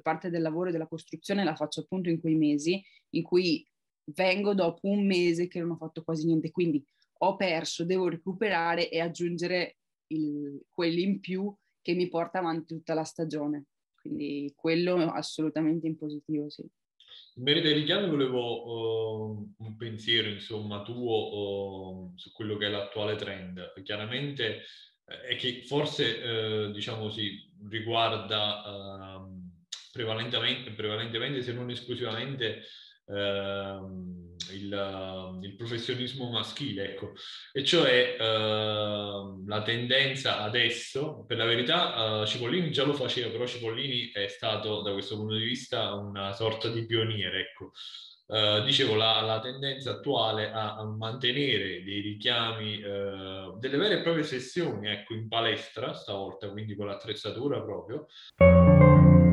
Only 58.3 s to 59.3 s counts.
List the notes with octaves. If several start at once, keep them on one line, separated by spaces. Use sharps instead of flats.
F2 C#5
D3
C5
F2